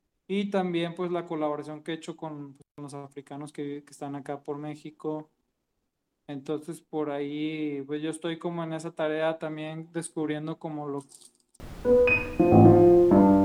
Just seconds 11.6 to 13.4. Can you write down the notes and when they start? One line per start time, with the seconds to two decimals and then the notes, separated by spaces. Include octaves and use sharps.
11.85 B3
12.07 D#7
12.39 F3
12.52 A1
12.65 F3
13.11 G2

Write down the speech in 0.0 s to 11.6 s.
Y también pues la colaboración que he hecho con, pues, con los africanos que, que están acá por México. Entonces por ahí, pues yo estoy como en esa tarea también descubriendo como lo,